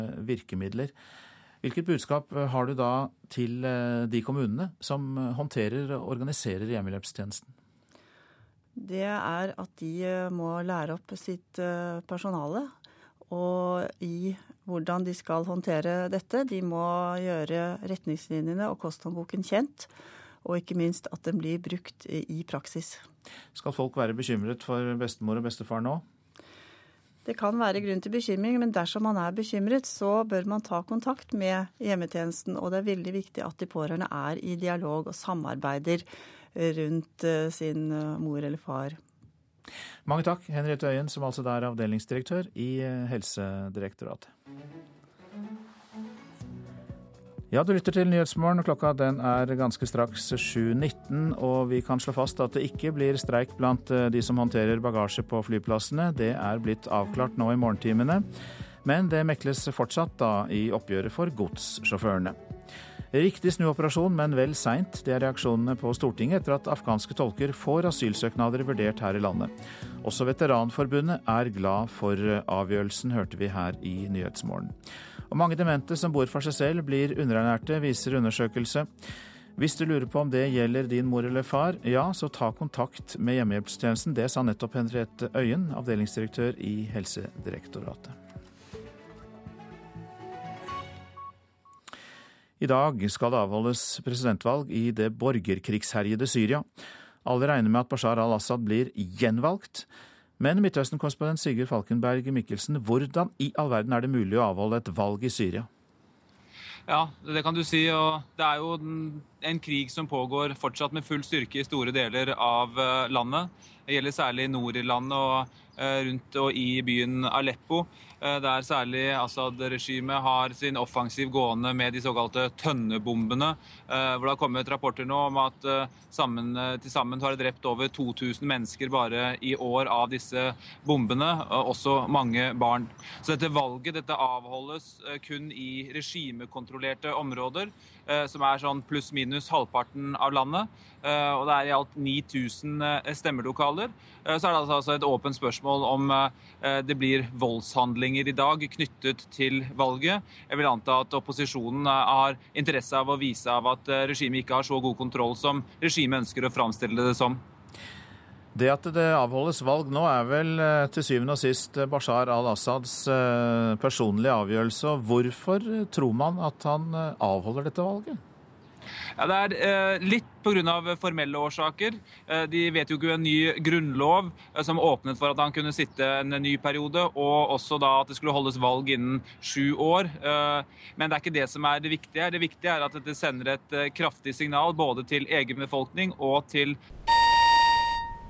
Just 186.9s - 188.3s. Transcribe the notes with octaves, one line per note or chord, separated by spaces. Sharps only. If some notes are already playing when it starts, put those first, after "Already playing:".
A#5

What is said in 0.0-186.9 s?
virkemidler. Hvilket budskap har du da til de kommunene som håndterer og organiserer hjemmehjelpstjenesten? Det er at de må lære opp sitt personale og i hvordan de skal håndtere dette. De må gjøre retningslinjene og kosthåndboken kjent, og ikke minst at den blir brukt i praksis. Skal folk være bekymret for bestemor og bestefar nå? Det kan være grunn til bekymring, men dersom man er bekymret, så bør man ta kontakt med hjemmetjenesten. Og det er veldig viktig at de pårørende er i dialog og samarbeider rundt eh, sin eh, mor eller far. Mange takk, Henriette Øyen, som altså er avdelingsdirektør i eh, Helsedirektoratet. Ja, du lytter til Nyhetsmorgen. Klokka den er ganske straks 7.19, og vi kan slå fast at det ikke blir streik blant eh, de som håndterer bagasje på flyplassene. Det er blitt avklart nå i morgentimene. Men det mekles fortsatt da i oppgjøret for godssjåførene. Riktig snuoperasjon, men vel seint. Det er reaksjonene på Stortinget etter at afghanske tolker får asylsøknader vurdert her i landet. Også Veteranforbundet er glad for avgjørelsen, hørte vi her i Nyhetsmorgen. Og mange demente som bor for seg selv, blir underernærte, viser undersøkelse. Hvis du lurer på om det gjelder din mor eller far, ja, så ta kontakt med hjemmehjelpstjenesten. Det sa nettopp Henriette Øyen, avdelingsdirektør i Helsedirektoratet. I dag skal det avholdes presidentvalg i det borgerkrigsherjede Syria. Alle regner med at Bashar al-Assad blir gjenvalgt. Men Midtøsten-korrespondent Sigurd Falkenberg Mikkelsen, hvordan i all verden er det mulig å avholde et valg i Syria? Ja, det kan du si. og Det er jo en krig som pågår fortsatt med full styrke i store deler av eh, landet. Det gjelder særlig nord i landet og eh, rundt og i byen Aleppo. Eh, der særlig Assad-regimet har sin offensiv gående med de såkalte tønnebombene. Eh, hvor det har kommet rapporter nå om at eh, sammen, til sammen har det drept over 2000 mennesker bare i år av disse bombene. Også mange barn. Så dette valget dette avholdes kun i regimekontrollerte områder, som er sånn pluss-minus halvparten av landet. Og det er i alt 9000 stemmelokaler. Så er det altså et åpent spørsmål om det blir voldshandling handlinger i dag knyttet til valget. Jeg vil anta at opposisjonen har interesse av å vise av at eh, regimet ikke har så god kontroll som regimet ønsker å framstille det som. Det at det avholdes valg nå, er vel eh, til syvende og sist Bashar al-Assads eh, personlige avgjørelse. Hvorfor tror man at han avholder dette valget? Ja, Det er eh, litt pga. formelle årsaker. Eh, de vet jo en ny grunnlov eh, som åpnet for at han kunne sitte en ny periode, og også da at det skulle holdes valg innen sju år. Eh, men det er ikke det som er det viktige. Det viktige er at dette sender et kraftig signal både til egen befolkning og til